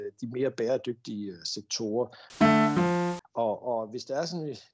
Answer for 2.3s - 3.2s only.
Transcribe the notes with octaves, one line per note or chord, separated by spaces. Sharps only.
D3 A3
F3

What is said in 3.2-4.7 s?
Og, og hvis det er sådan,